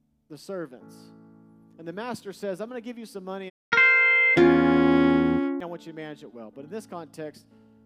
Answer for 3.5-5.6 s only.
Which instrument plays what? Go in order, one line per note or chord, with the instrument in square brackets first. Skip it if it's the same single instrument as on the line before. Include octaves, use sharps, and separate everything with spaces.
[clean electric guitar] A#4 C5
[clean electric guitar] E2 [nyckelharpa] C#4 [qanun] F4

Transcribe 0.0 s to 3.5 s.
the servants. And the master says, I'm going to give you some money.